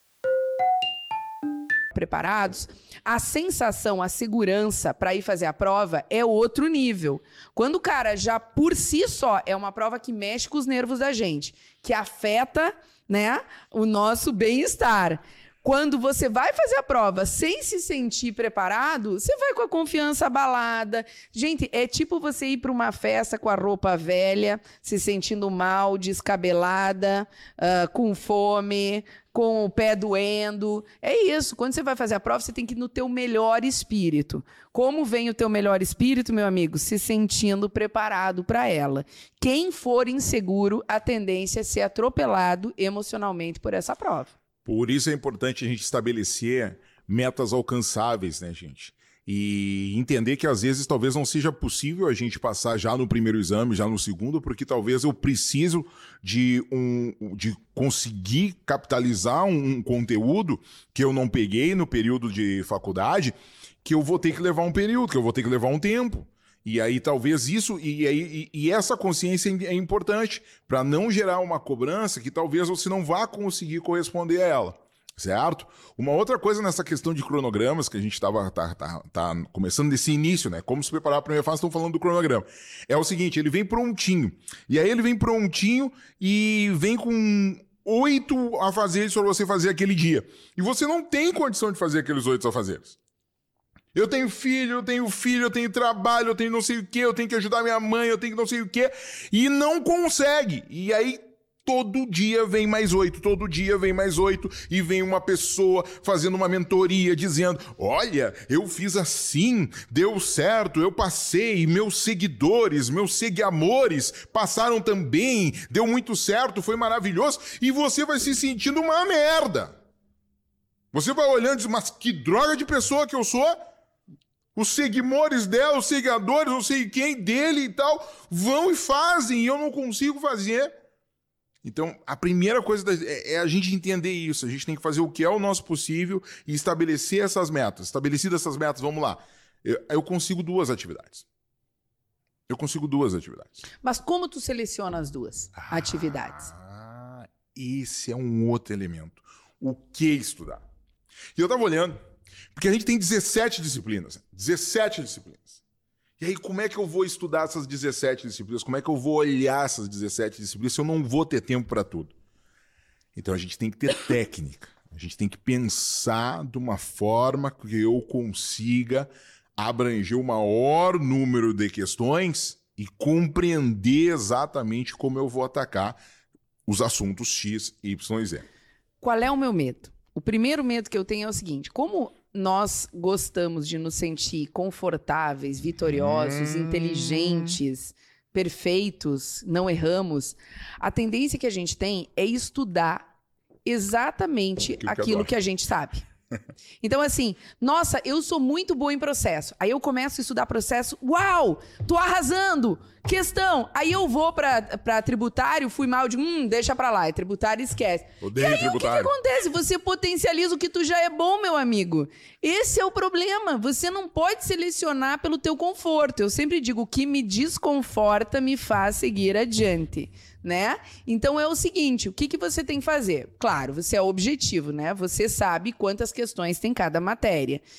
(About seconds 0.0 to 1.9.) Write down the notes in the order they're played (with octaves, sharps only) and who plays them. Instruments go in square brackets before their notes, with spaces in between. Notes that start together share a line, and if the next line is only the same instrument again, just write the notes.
[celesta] C5
F#5
F7
A5
D4
A6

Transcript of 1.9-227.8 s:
preparados, a sensação, a segurança para ir fazer a prova é outro nível. Quando o cara já por si só é uma prova que mexe com os nervos da gente, que afeta, né, o nosso bem-estar. Quando você vai fazer a prova sem se sentir preparado, você vai com a confiança abalada. Gente, é tipo você ir para uma festa com a roupa velha, se sentindo mal, descabelada, uh, com fome, com o pé doendo. É isso. Quando você vai fazer a prova, você tem que ir no teu melhor espírito. Como vem o teu melhor espírito, meu amigo? Se sentindo preparado para ela. Quem for inseguro, a tendência é ser atropelado emocionalmente por essa prova. Por isso é importante a gente estabelecer metas alcançáveis, né, gente? E entender que às vezes talvez não seja possível a gente passar já no primeiro exame, já no segundo, porque talvez eu preciso de um de conseguir capitalizar um, conteúdo que eu não peguei no período de faculdade, que eu vou ter que levar um período, que eu vou ter que levar um tempo. E aí talvez isso e, e, e essa consciência é importante para não gerar uma cobrança que talvez você não vá conseguir corresponder a ela. Certo? Uma outra coisa nessa questão de cronogramas que a gente estava tá, tá, tá, começando desse início, né? Como se preparar para a primeira fase, estão falando do cronograma. É o seguinte, ele vem prontinho. E aí ele vem prontinho e vem com oito afazeres para você fazer aquele dia. E você não tem condição de fazer aqueles oito afazeres. Eu tenho filho, eu tenho filho, eu tenho trabalho, eu tenho não sei o que, eu tenho que ajudar minha mãe, eu tenho que não sei o que, e não consegue. E aí todo dia vem mais oito, todo dia vem mais oito, e vem uma pessoa fazendo uma mentoria dizendo: Olha, eu fiz assim, deu certo, eu passei, meus seguidores, meus seguamores passaram também, deu muito certo, foi maravilhoso, e você vai se sentindo uma merda. Você vai olhando e diz, mas que droga de pessoa que eu sou? Os seguidores dela, os seguidores, não sei quem dele e tal, vão e fazem, e eu não consigo fazer. Então, a primeira coisa é, é a gente entender isso. A gente tem que fazer o que é o nosso possível e estabelecer essas metas. Estabelecidas essas metas, vamos lá. Eu, eu consigo duas atividades. Eu consigo duas atividades. Mas como tu seleciona as duas ah, atividades? Esse é um outro elemento. O que estudar? E eu estava olhando porque a gente tem 17 disciplinas. 17 disciplinas. E aí, como é que eu vou estudar essas 17 disciplinas? Como é que eu vou olhar essas 17 disciplinas se eu não vou ter tempo para tudo? Então a gente tem que ter técnica. A gente tem que pensar de uma forma que eu consiga abranger o maior número de questões e compreender exatamente como eu vou atacar os assuntos X, Y e Z. Qual é o meu medo? O primeiro medo que eu tenho é o seguinte: como nós gostamos de nos sentir confortáveis, vitoriosos, hum. inteligentes, perfeitos, não erramos, a tendência que a gente tem é estudar exatamente aquilo, aquilo que, que a gente sabe. Então, assim, nossa, eu sou muito boa em processo. Aí eu começo a estudar processo, uau, tô arrasando! Questão. Aí eu vou pra, pra tributário, fui mal de, hum, deixa pra lá, é tributário esquece. Odeio e aí, tributário. o que, que acontece? Você potencializa o que tu já é bom, meu amigo. Esse é o problema. Você não pode selecionar pelo teu conforto. Eu sempre digo, o que me desconforta me faz seguir adiante né? Então é o seguinte, o que, que você tem que fazer? Claro, você é objetivo, né? Você sabe quantas questões tem cada matéria.